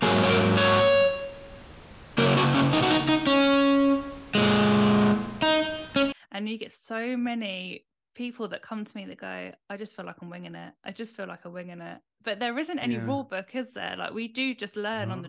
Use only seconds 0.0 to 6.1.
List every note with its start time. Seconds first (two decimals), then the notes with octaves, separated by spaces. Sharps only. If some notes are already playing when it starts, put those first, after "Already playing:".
0.02 G#2 F#3 A#3 G#4
0.23 C#5
0.29 A#4
0.57 C#5
2.18 C#3 F#3 A#3 A#4
2.37 F#4
2.55 C#4
2.73 D#4
2.82 F#4
2.91 D#4
3.09 D#4
3.27 C#4
4.35 A#2 G#3
5.42 D#4
5.96 C#4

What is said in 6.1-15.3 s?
and you get so many people that come to me that go i just feel like i'm winging it. I just feel like i'm winging it. But there isn't any yeah. rule book is there? Like we do just learn on the